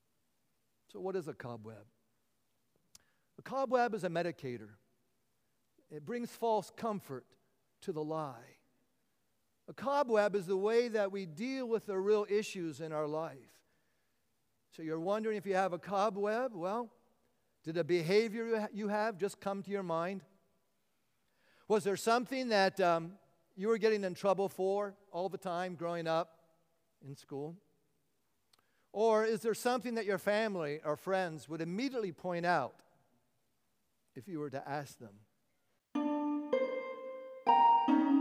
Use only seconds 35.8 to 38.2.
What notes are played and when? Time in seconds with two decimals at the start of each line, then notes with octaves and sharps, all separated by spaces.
35.95 D4
36.53 C5
37.47 G5 A#5
37.88 C#4 D#4